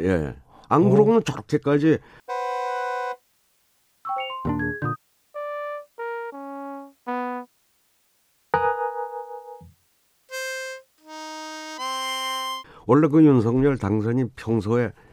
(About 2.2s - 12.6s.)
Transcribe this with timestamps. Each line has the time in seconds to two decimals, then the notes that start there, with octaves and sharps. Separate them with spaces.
2.29 B4 C5 F#5
4.05 G5 C#6 E6
4.16 C5 C#7 F7
4.30 C6
4.45 D#2 A#2 D4
4.59 G#4 G#6
4.82 A#2 D3 D#6 G6
5.35 D5
5.99 A#4
6.32 C#4
7.07 B3
8.54 A#4 B4 G#5 A#5 D#6 F#6
10.32 C5
11.01 D#4
11.79 C4 C6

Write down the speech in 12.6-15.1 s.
원래 그 윤석열 당선인 평소에